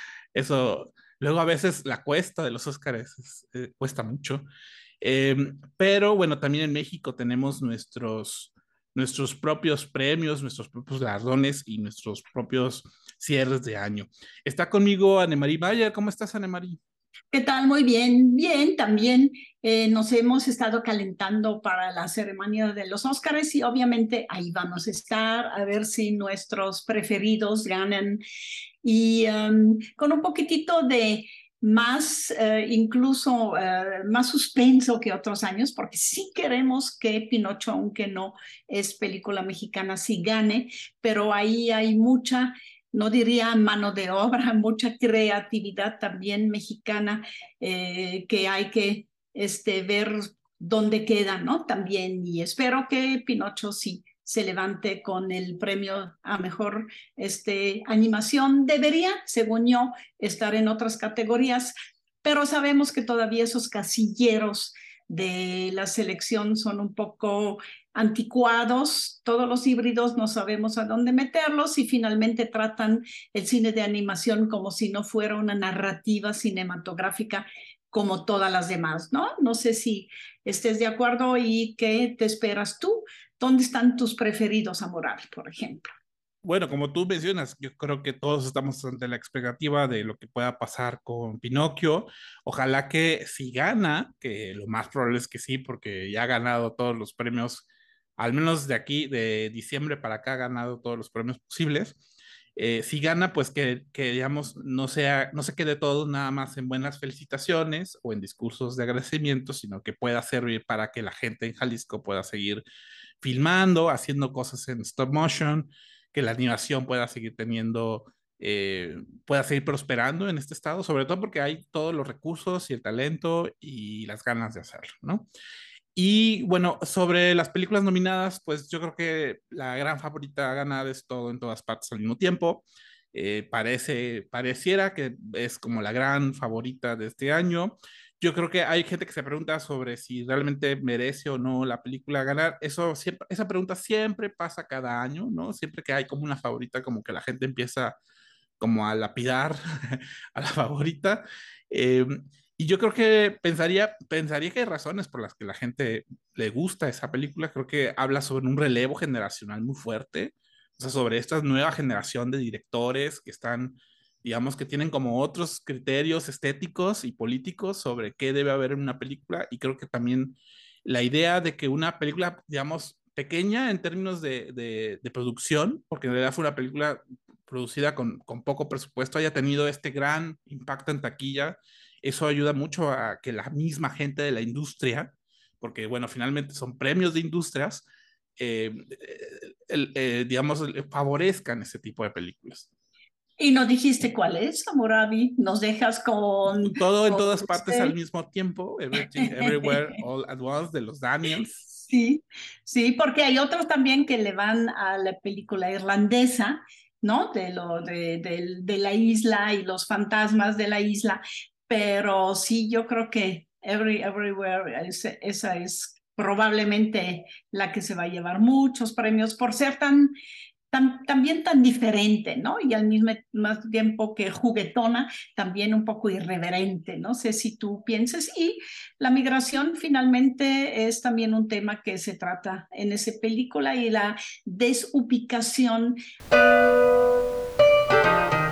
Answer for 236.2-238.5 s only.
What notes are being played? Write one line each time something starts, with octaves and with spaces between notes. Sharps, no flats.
B3 B4 D5 F5
D5
D4 G4 A4
F3 D#4
D#3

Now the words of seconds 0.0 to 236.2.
Eso luego a veces la cuesta de los Óscares eh, cuesta mucho. Em, pero bueno, también en México tenemos nuestros, nuestros propios premios, nuestros propios galardones y nuestros propios cierres de año. Está conmigo Anemarie Mayer. ¿Cómo estás, Anemarie? ¿Qué tal? Muy bien, bien, también eh, nos hemos estado calentando para la ceremonia de los Óscares y obviamente ahí vamos a estar a ver si nuestros preferidos ganan y um, con un poquitito de más, eh, incluso eh, más suspenso que otros años, porque sí queremos que Pinocho, aunque no es película mexicana, sí gane, pero ahí hay mucha no diría mano de obra, mucha creatividad también mexicana eh, que hay que este, ver dónde queda, ¿no? También, y espero que Pinocho sí se levante con el premio a mejor este, animación. Debería, según yo, estar en otras categorías, pero sabemos que todavía esos casilleros de la selección son un poco anticuados, todos los híbridos no sabemos a dónde meterlos y finalmente tratan el cine de animación como si no fuera una narrativa cinematográfica como todas las demás, ¿no? No sé si estés de acuerdo y qué te esperas tú. ¿Dónde están tus preferidos, Amoral, por ejemplo? Bueno, como tú mencionas, yo creo que todos estamos ante la expectativa de lo que pueda pasar con Pinocchio. Ojalá que si gana, que lo más probable es que sí, porque ya ha ganado todos los premios, al menos de aquí, de diciembre para acá, ha ganado todos los premios posibles. Eh, si gana, pues que, que, digamos, no, sea, no se quede todo nada más en buenas felicitaciones o en discursos de agradecimiento, sino que pueda servir para que la gente en Jalisco pueda seguir filmando, haciendo cosas en stop motion que la animación pueda seguir teniendo, eh, pueda seguir prosperando en este estado, sobre todo porque hay todos los recursos y el talento y las ganas de hacerlo, ¿no? Y bueno, sobre las películas nominadas, pues yo creo que la gran favorita ganada es todo en todas partes al mismo tiempo. Eh, parece, pareciera que es como la gran favorita de este año. Yo creo que hay gente que se pregunta sobre si realmente merece o no la película ganar. Eso siempre, esa pregunta siempre pasa cada año, ¿no? Siempre que hay como una favorita, como que la gente empieza como a lapidar a la favorita. Em, y yo creo que pensaría, pensaría que hay razones por las que la gente le gusta esa película. Creo que habla sobre un relevo generacional muy fuerte, o sea, sobre esta nueva generación de directores que están digamos que tienen como otros criterios estéticos y políticos sobre qué debe haber en una película y creo que también la idea de que una película, digamos, pequeña en términos de, de, producción, porque en realidad fue una película producida con, con, poco presupuesto, haya tenido este gran impacto en taquilla, eso ayuda mucho a que la misma gente de la industria, porque bueno, finalmente son premios de industrias, eh, eh, digamos, favorezcan ese tipo de películas. Y no dijiste cuál es, Amorabi. Nos dejas con. Todo en todas partes al mismo tiempo. Everything, Everywhere, All at Once de los Daniels. Sí, sí, porque hay otros también que le van a la película irlandesa, ¿no? De, lo, de, de, de la isla y los fantasmas de la isla. Pero sí, yo creo que Every, Everywhere, esa es probablemente la que se va a llevar muchos premios por ser tan también tan diferente, ¿no? Y al mismo tiempo que juguetona, también un poco irreverente, no sé si tú pienses. Y la migración finalmente es también un tema que se trata en esa película y la desubicación